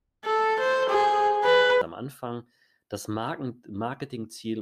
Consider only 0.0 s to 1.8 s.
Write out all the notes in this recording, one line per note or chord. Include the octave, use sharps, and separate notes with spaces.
A4
C5
G#4
B4